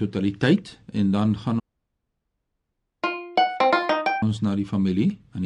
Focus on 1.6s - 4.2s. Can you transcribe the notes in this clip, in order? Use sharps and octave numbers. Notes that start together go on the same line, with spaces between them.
F4
F#5
C4
F4
D#4
G5